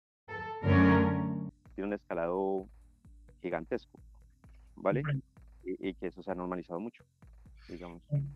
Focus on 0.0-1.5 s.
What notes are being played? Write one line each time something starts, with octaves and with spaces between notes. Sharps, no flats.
A4
F#2 D3 F#3 A3 C#4 A#4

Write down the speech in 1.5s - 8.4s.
tiene un escalado gigantesco, ¿vale? Y, que eso se ha normalizado mucho, digamos.